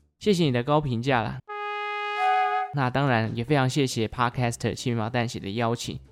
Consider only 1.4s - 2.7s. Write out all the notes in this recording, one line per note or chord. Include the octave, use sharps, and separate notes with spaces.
G#4
F#5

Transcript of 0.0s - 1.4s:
谢谢你的高评价啦。